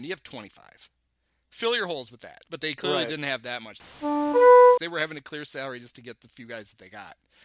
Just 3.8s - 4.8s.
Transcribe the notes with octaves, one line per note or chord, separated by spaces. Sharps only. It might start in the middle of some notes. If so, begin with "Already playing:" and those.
D4
B4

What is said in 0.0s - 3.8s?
You have 25. Fill your holes with that." But they clearly Right. didn't have that much.